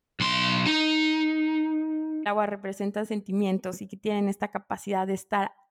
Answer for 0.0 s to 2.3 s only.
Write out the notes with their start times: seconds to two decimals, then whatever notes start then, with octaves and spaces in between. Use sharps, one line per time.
0.20 B1 C6
0.66 D#4